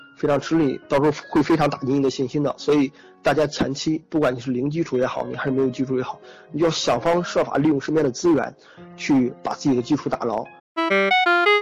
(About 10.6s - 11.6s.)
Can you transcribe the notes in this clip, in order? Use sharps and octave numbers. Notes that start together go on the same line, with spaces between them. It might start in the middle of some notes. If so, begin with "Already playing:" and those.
E4
G3
F#5
F4
G#4